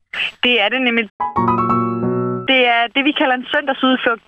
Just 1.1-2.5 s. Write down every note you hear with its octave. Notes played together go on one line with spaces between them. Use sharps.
G#5 B5
A#2 F#3 A#5 C#6
B5 D#6
C#6 E6
A#2 F#3 C#6 E6
B2 F#3